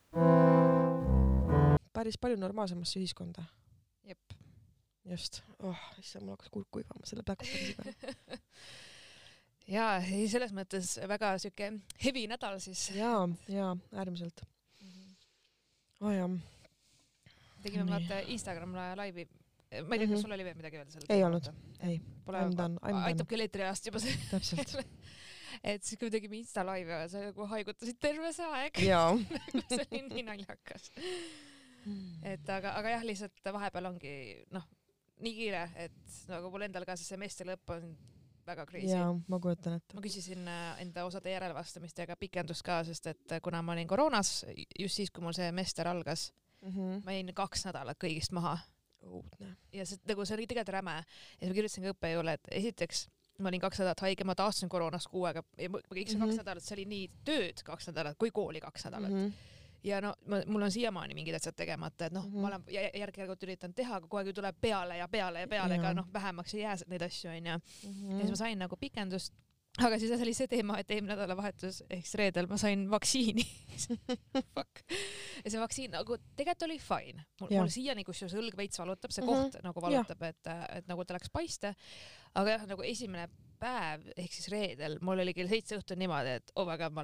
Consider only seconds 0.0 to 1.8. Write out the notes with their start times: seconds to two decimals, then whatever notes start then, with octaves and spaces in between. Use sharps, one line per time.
0.15 E3 C4
1.02 C2
1.45 E2 D3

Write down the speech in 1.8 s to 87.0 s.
päris palju normaalsemasse ühiskonda. jep. just, oh, issand, mul hakkas kurk kuivama selle pläkutamise peale jaa, ei selles mõttes väga sihuke hevi nädal siis. jaa, jaa, äärmiselt mm. -hmm. oh jah. tegime vaata Instagram laivi ma ei tea, Mhm. kas sul oli veel midagi öelda selle ei olnud, ei, Pole aitab küll eetriajast juba see, täpselt. et siis kui me tegime Insta laivi ja sa nagu haigutasid terve see aeg, see oli nii naljakas. et aga, aga jah, lihtsalt vahepeal ongi noh, nii kiire, et nagu mul endal ka see semestri lõpp on väga crazy. jaa, ma kujutan ette. ma küsisin äh, enda osade järelvastamist ja ka pikendust ka, sest et äh, kuna ma olin koroonas, just siis, kui mul see semester algas, ma jäin kaks nädalat kõigist maha õudne. ja see nagu see oli tegelikult räme ja ma kirjutasin ka õppejõule, et esiteks ma olin kaks nädalat haige, ma taastusin koroonast kuu aega ja ma- kõik see Mhm. kaks nädalat, see oli nii tööd kaks nädalat kui kooli kaks nädalat mm. Mhm. -hmm. ja no ma, mul on siiamaani mingid asjad tegemata, et noh mm, Mhm. -hmm. ma olen jä- järk-järgult üritanud teha, aga kogu aeg ju tuleb peale ja peale ja peale, ega noh, vähemaks ei jää neid asju onju. ja Mhm. siis ma sain nagu pikendust, aga siis oli see teema, et eelmine nädalavahetus ehk siis reedel ma sain vaktsiini Fuck. ja see vaktsiin nagu tegelikult oli fine, mul, mul siiani kusjuures õlg veits valutab, see Mhm. koht nagu valutab, et, et nagu ta läks paiste. aga jah, nagu esimene päev ehk siis reedel mul oli kell seitse õhtul niimoodi, et oh my god, ma